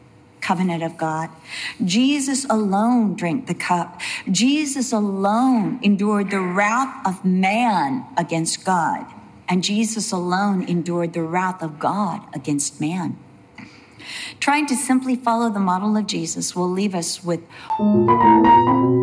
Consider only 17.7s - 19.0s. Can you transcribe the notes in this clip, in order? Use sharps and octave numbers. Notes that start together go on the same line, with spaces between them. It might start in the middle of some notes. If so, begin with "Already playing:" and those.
Already playing: A5
G#3
A#2
A#3 B5
A2 A#5
B3 A5
A#5
A#2
C4 B5
B2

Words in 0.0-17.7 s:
covenant of God. Jesus alone drank the cup. Jesus alone endured the wrath of man against God. And Jesus alone endured the wrath of God against man. Trying to simply follow the model of Jesus will leave us with